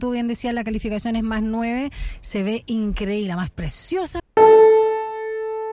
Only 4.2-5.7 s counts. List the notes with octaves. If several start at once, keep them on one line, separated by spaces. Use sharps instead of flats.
A4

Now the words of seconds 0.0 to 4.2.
tú bien decías, la calificación es más nueve. Se ve increíble, más preciosa